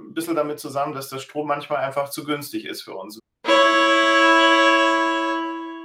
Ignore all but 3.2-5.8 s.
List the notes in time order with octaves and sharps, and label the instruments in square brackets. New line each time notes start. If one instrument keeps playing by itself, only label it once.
[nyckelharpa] E4 C#5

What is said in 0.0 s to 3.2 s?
bisschen damit zusammen, dass der Strom manchmal einfach zu günstig ist für uns.